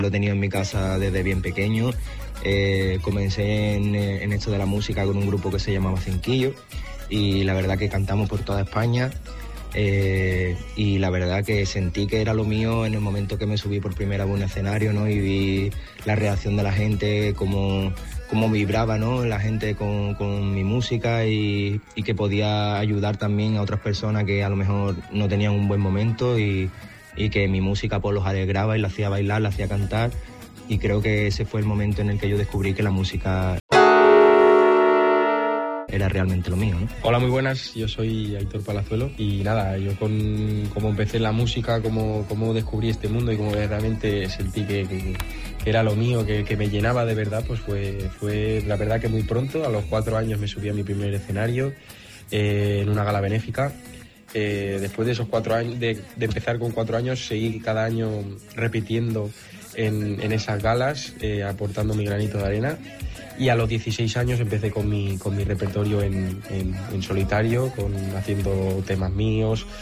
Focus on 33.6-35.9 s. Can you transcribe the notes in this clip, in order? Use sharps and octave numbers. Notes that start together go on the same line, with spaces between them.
A3 D4 F#4 G#4 A#4 E5 F#5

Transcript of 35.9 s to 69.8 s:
era realmente lo mío, ¿no? Hola, muy buenas. Yo soy Aitor Palazuelo y nada, yo con como empecé la música, como, como descubrí este mundo y como realmente sentí que, que- era lo mío, que, que me llenaba de verdad, pues fue, fue la verdad que muy pronto, a los cuatro años me subí a mi primer escenario eh, en una gala benéfica Eh, después de esos cuatro años, de empezar con cuatro años, seguí cada año repitiendo en, en esas galas, eh, aportando mi granito de arena. Y a los 16 años empecé con mi, con mi repertorio en, en- en solitario, con, haciendo temas míos,